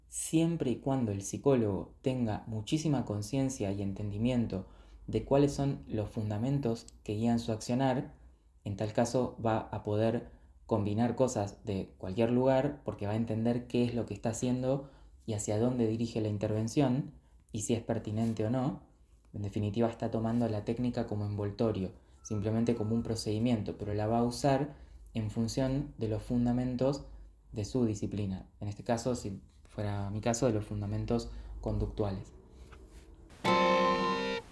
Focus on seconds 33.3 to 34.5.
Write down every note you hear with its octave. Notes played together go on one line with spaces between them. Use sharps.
F#3 G3 C4 F4 A#4 A5 C6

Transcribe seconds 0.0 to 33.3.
siempre y cuando el psicólogo tenga muchísima conciencia y entendimiento de cuáles son los fundamentos que guían su accionar, en tal caso va a poder combinar cosas de cualquier lugar porque va a entender qué es lo que está haciendo y hacia dónde dirige la intervención y si es pertinente o no. En definitiva está tomando la técnica como envoltorio, simplemente como un procedimiento, pero la va a usar en función de los fundamentos de su disciplina. En este caso, si fuera mi caso, de los fundamentos conductuales.